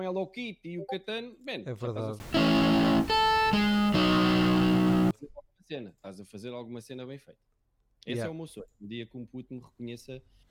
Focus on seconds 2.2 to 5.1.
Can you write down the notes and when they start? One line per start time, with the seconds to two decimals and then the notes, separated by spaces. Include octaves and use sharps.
2.34 A3 C#4 E4
3.10 A4
3.53 G#3
3.94 F#3 D#4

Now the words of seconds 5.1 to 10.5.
fazer alguma cena, estás a fazer alguma cena bem feita. Esse Yeah. é o meu sonho. Um dia que um puto me reconheça